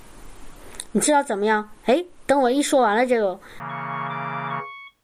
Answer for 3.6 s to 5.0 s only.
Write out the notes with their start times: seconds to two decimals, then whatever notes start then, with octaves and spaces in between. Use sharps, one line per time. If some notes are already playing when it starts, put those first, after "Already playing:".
Already playing: C#3 E3 A#3
3.69 C#6
4.10 D6
4.50 C#6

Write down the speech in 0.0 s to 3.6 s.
你知道怎么样？哎。等我一说完了这个，